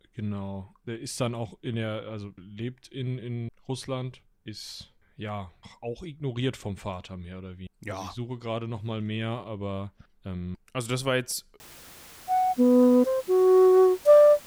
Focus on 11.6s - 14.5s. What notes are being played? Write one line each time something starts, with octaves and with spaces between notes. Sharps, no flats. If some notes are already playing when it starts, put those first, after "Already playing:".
F#5
B3
C5
F#4
D5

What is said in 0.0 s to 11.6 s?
genau. Der ist dann auch in der, also lebt in, in Russland, ist ja auch ignoriert vom Vater mehr oder wie. Ja. Ich suche gerade noch mal mehr, aber ähm, Also das war jetzt,